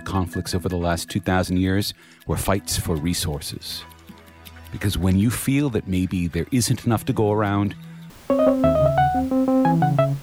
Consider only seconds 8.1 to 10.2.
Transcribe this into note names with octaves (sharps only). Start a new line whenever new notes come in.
C4 C#5
D#5
C4 C#5
D#2 E5
C#3 D#5
E5
D#2 F#5
C4
C4
C4
E3 G#5
C#3 F#5
C#3 E5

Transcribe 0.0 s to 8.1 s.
conflicts over the last 2,000 years were fights for resources. Because when you feel that maybe there isn't enough to go around,